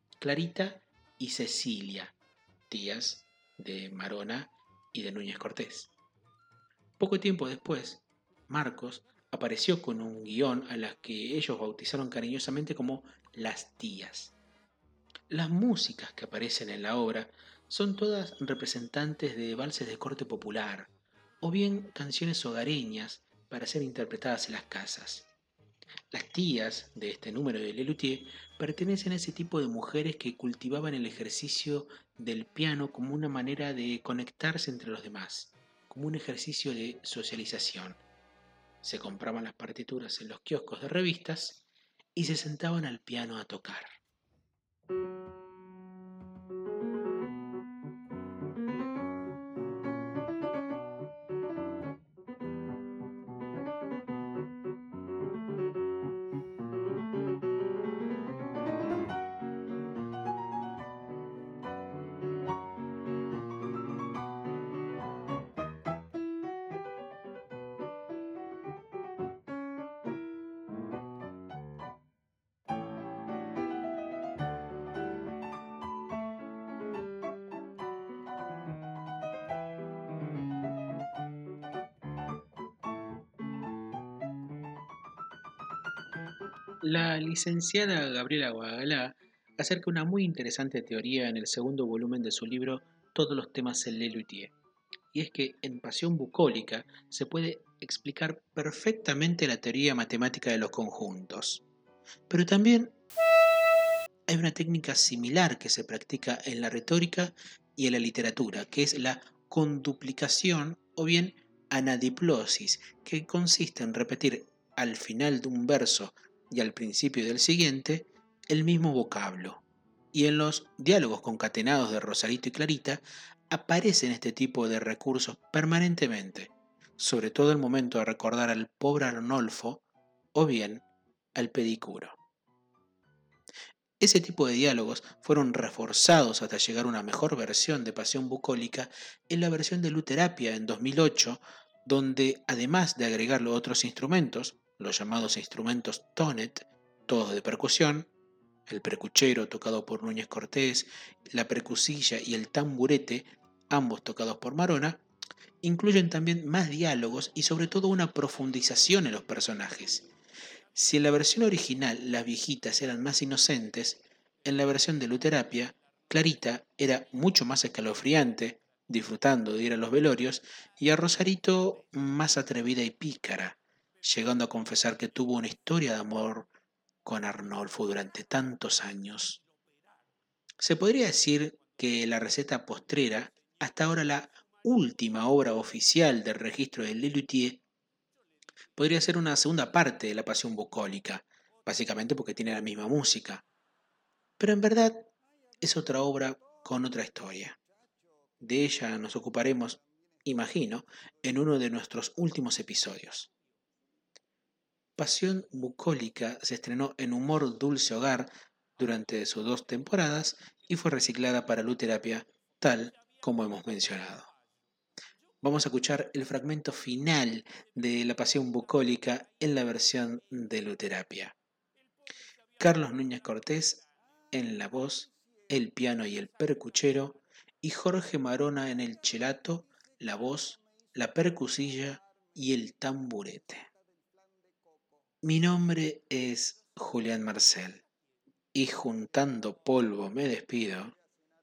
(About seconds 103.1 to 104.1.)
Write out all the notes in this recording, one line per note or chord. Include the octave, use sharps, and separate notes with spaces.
E5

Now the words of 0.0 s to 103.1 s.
Clarita y Cecilia, tías de Marona y de Núñez Cortés. Poco tiempo después, Marcos apareció con un guion a las que ellos bautizaron cariñosamente como las tías. Las músicas que aparecen en la obra son todas representantes de valses de corte popular, o bien canciones hogareñas para ser interpretadas en las casas. Las tías de este número de Lelutier pertenecen a ese tipo de mujeres que cultivaban el ejercicio del piano como una manera de conectarse entre los demás, como un ejercicio de socialización. Se compraban las partituras en los kioscos de revistas y se sentaban al piano a tocar. La licenciada Gabriela Guagalá acerca una muy interesante teoría en el segundo volumen de su libro Todos los temas en Lelutier. Y es que en Pasión Bucólica se puede explicar perfectamente la teoría matemática de los conjuntos. Pero también